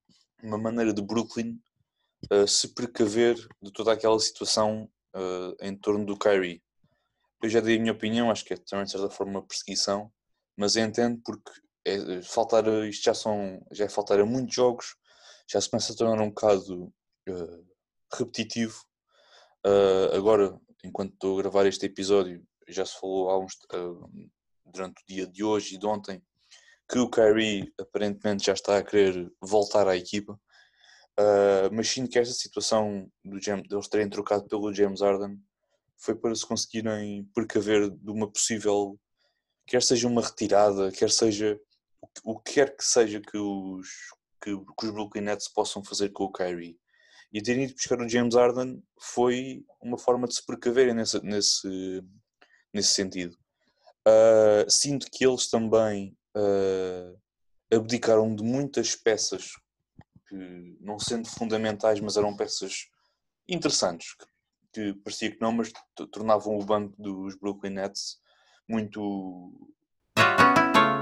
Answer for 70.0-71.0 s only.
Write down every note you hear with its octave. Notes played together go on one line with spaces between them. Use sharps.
G3 F4 F#4 C#5 D#5 E5
B3 C#4 F#4
E4
C#3 A3 F4 C#5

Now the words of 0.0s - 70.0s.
uma maneira de Brooklyn uh, se precaver de toda aquela situação uh, em torno do Kyrie. Eu já dei a minha opinião, acho que é também, de certa forma, uma perseguição, mas entendo porque é, faltar, isto já, são, já é faltar a muitos jogos, já se começa a tornar um bocado repetitivo. agora, enquanto estou a gravar este episódio, já se falou há uns, uh, durante o dia de hoje e de ontem que o Kyrie aparentemente já está a querer voltar à equipa. Uh, mas sinto que esta situação do James, deles terem trocado pelo James Harden foi para se conseguirem precaver de uma possível, quer seja uma retirada, quer seja o que quer que seja que os, que, que os Brooklyn Nets possam fazer com o Kyrie. E terem ido buscar o James Harden foi uma forma de se precaverem nesse, nesse, nesse sentido. Uh, sinto que eles também uh, abdicaram de muitas peças que, não sendo fundamentais, mas eram peças interessantes, que, que parecia que não, mas tornavam o banco dos Brooklyn Nets muito,